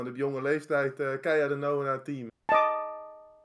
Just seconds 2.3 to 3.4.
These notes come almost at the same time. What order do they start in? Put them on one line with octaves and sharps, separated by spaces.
A5 D#5 D6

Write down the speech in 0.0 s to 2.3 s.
En op jonge leeftijd uh, keihard de Noah naar het team.